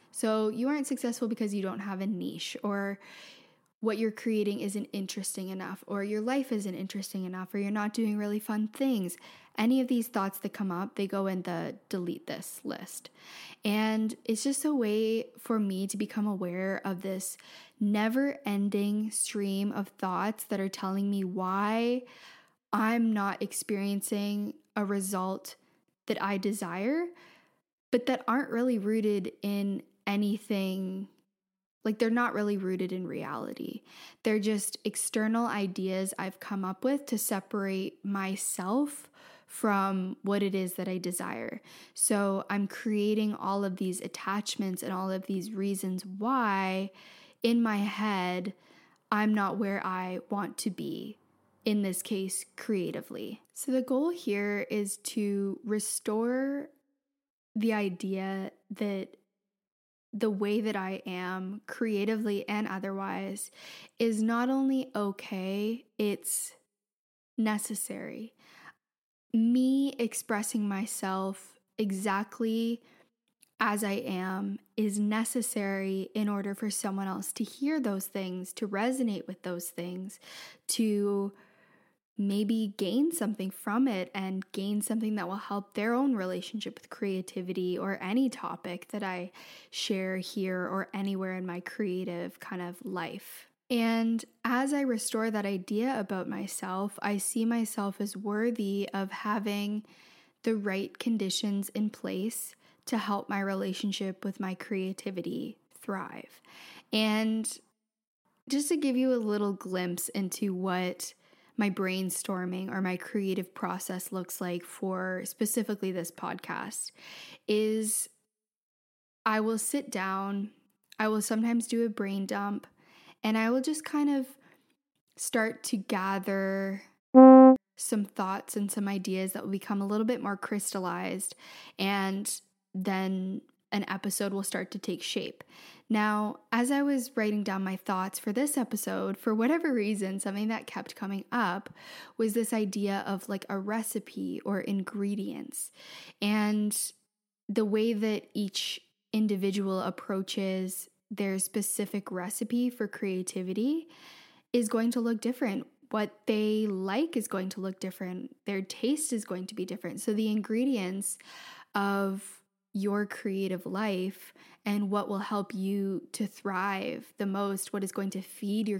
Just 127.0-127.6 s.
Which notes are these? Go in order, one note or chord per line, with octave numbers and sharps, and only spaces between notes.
C4